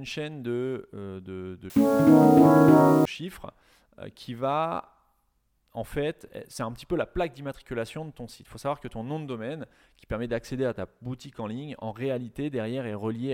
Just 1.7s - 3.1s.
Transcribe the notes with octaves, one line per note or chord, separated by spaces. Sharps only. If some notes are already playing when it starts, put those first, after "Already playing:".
A3 C#4
D#3
B3 D#4
A3
C#4 E4
D#3
D#3 D#4 F#4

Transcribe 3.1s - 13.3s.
chiffres euh, qui va en fait, c'est un petit peu la plaque d'immatriculation de ton site. Il faut savoir que ton nom de domaine, qui permet d'accéder à ta boutique en ligne, en réalité, derrière, est relié